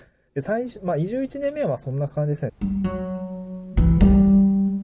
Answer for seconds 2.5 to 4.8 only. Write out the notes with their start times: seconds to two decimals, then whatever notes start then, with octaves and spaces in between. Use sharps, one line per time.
2.61 G3
2.84 F#3
3.77 E3
4.01 G3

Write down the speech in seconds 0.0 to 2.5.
で、最初、まあ移住1年目はそんな感じですね。